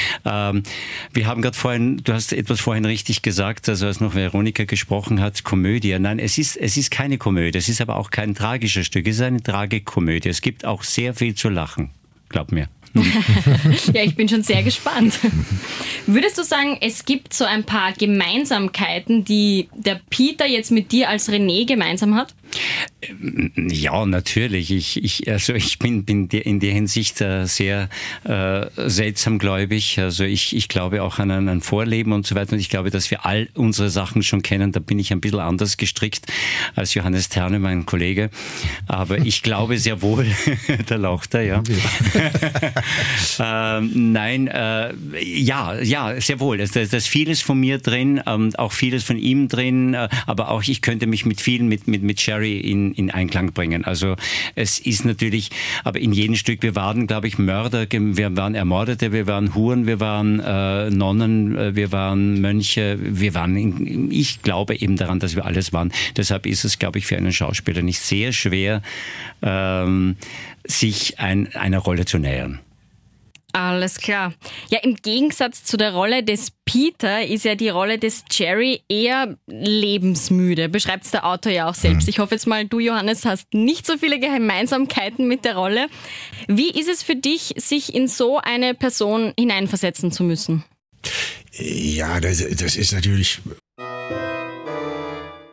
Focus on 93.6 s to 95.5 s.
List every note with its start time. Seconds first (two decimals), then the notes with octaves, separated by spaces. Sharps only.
93.78 B2 D#5 E5 D#6
94.10 B2 E4 C5
94.65 E2 D3 D#3 G#4 B4 D5 D6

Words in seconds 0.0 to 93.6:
Ähm, wir haben gerade vorhin, du hast etwas vorhin richtig gesagt, also als noch Veronika gesprochen hat, Komödie. Nein, es ist, es ist keine Komödie. Es ist aber auch kein tragisches Stück. Es ist eine Tragikomödie. Es gibt auch sehr viel zu lachen. Glaub mir. ja, ich bin schon sehr gespannt. Würdest du sagen, es gibt so ein paar Gemeinsamkeiten, die der Peter jetzt mit dir als René gemeinsam hat? Ja, natürlich. Ich, ich, also ich bin, bin in der Hinsicht äh, sehr äh, seltsam gläubig. Also ich, ich glaube auch an ein Vorleben und so weiter. Und ich glaube, dass wir all unsere Sachen schon kennen. Da bin ich ein bisschen anders gestrickt als Johannes Terne, mein Kollege. Aber ich glaube sehr wohl, da lacht er, ja. ähm, nein, äh, ja, ja, sehr wohl. Da ist vieles von mir drin, ähm, auch vieles von ihm drin. Äh, aber auch ich könnte mich mit vielen, mit, mit, mit Sherry in, in Einklang bringen. Also es ist natürlich, aber in jedem Stück, wir waren, glaube ich, Mörder, wir waren Ermordete, wir waren Huren, wir waren äh, Nonnen, äh, wir waren Mönche, wir waren, in, ich glaube eben daran, dass wir alles waren. Deshalb ist es, glaube ich, für einen Schauspieler nicht sehr schwer, ähm, sich ein, einer Rolle zu nähern. Alles klar. Ja, im Gegensatz zu der Rolle des Peter ist ja die Rolle des Jerry eher lebensmüde. Beschreibt es der Autor ja auch selbst. Mhm. Ich hoffe jetzt mal, du, Johannes, hast nicht so viele Gemeinsamkeiten mit der Rolle. Wie ist es für dich, sich in so eine Person hineinversetzen zu müssen? Ja, das, das ist natürlich